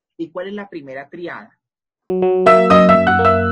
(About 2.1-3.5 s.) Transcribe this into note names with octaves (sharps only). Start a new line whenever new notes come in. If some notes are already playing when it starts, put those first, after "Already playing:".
Already playing: F#3
F#3
A#3 E5 E6
F#2 D#5 D#6
E5 E6
F#2
F#5 F#6
A#3
E5 E6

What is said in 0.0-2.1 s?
¿Y cuál es la primera triada?